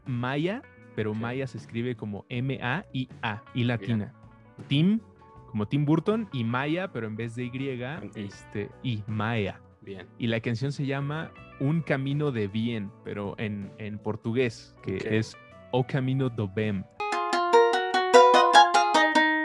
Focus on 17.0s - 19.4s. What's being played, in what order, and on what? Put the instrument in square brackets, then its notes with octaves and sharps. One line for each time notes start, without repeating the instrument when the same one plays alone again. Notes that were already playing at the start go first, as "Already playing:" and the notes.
Already playing: [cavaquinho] G#4
F4
F4
A#4
F#4
F#4
B4 F5
F4 D#5 F#5
F4 F5 G#5
G#4 F5
D#4 D#5
D#4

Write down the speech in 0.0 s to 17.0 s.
Maya, pero Maya se escribe como M-A-I-A, y latina. Tim, como Tim Burton, y Maya, pero en vez de Y, este, y Maya. Bien. Y la canción se llama Un Camino de Bien, pero en, en portugués, que Okay. es O Camino do Bem.